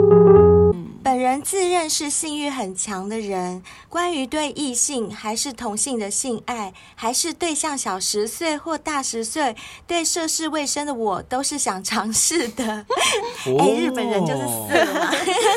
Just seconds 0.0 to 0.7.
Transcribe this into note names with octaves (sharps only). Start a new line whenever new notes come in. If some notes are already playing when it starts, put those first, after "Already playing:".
Already playing: G#2 F3 G4 G#4
F3 G#4
G4
F2 G#4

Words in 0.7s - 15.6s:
嗯、本人自认是性欲很强的人，关于对异性还是同性的性爱，还是对象小十岁或大十岁，对涉世未深的我都是想尝试的。哎、日本人就是死了，